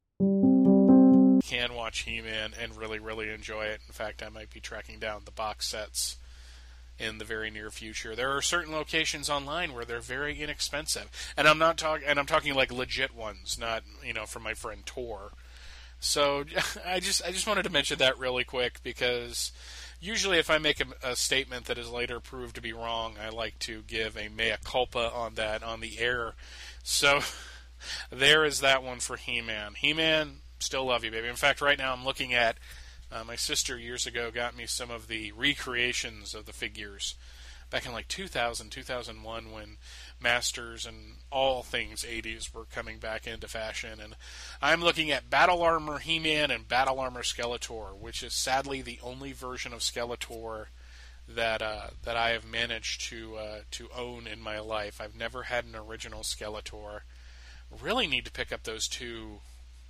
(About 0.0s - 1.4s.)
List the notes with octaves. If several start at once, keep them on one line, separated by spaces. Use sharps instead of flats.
G3
C4
G3
C4
G3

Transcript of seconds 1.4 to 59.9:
can watch He Man and really, really enjoy it. In fact, I might be tracking down the box sets in the very near future. There are certain locations online where they're very inexpensive, and I'm not talking, and I'm talking like legit ones, not you know from my friend Tor. So I just I just wanted to mention that really quick because usually if I make a, a, statement that is later proved to be wrong, I like to give a mea culpa on that on the air. So there is that one for He-Man. He-Man, still love you, baby. In fact, right now I'm looking at uh, my sister years ago got me some of the recreations of the figures back in like 2000, 2001 when Masters and all things 80s were coming back into fashion. And I'm looking at Battle Armor He Man and Battle Armor Skeletor, which is sadly the only version of Skeletor that uh, that I have managed to uh, to own in my life. I've never had an original Skeletor. Really need to pick up those two